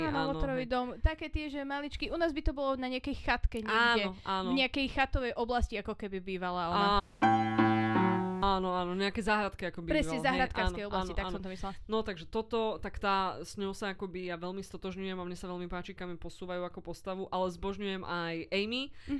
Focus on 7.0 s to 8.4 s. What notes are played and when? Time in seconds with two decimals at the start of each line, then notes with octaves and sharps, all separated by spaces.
7.22 A2 G5
7.58 A2
7.95 F#3